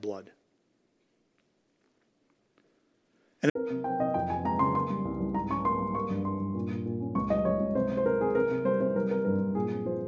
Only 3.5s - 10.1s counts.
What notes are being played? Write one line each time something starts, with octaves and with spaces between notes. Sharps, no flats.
C4 A#4
C3
C4 G5
C3 D#5
F2 G5
F2 G#5
G#3 A#5
C#3 C6
A#3 C6
G3
C2
C2
G#2 A#5
C#4 C#6
A#3 C6
G3
A#3 C#6
G2
A#3 C6
G2
A#2
A#2
A#2
C#4
C#2 C#6
G3 D#5
C#2 C#5
C#2
C3 C5
C3
C5
C4 A#4
C3 G#4
C3 A#4
C3
G3 C5
C3 C5
G3 A#4
C4 A#4
G2 A#4
G2
A#2 G#4
C4
F3 C5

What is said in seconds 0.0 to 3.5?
blood. And